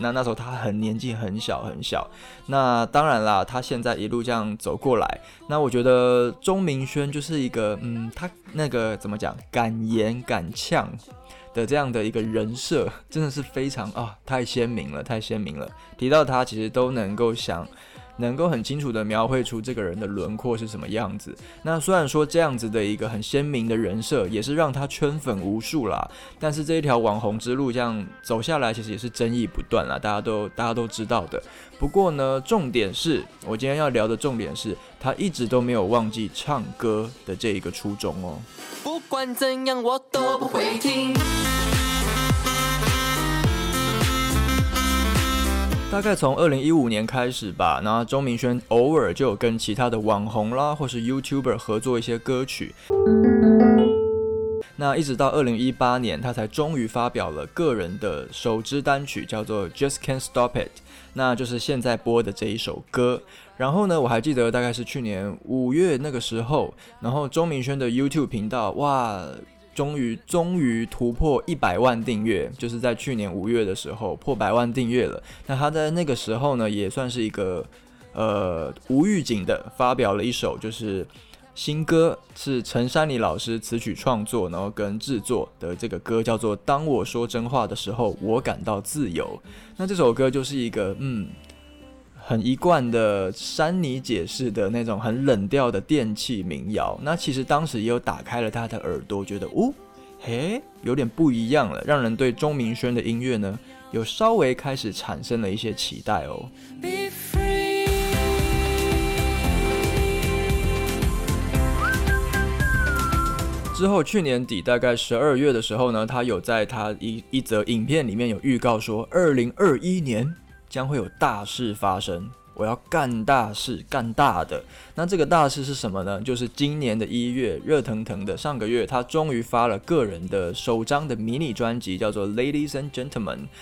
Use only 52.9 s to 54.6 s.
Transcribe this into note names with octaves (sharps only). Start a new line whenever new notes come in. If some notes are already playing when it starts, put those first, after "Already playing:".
Already playing: G4 A4
A3
B3
A3
B3
A4